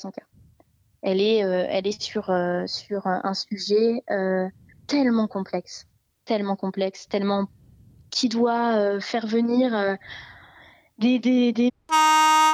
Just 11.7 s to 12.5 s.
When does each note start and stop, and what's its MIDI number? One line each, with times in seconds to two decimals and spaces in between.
11.92 12.51 63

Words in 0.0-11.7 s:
son cas. Elle est, euh, elle est sur, euh, sur un sujet euh, tellement complexe, tellement complexe, tellement qui doit faire venir des, des, des,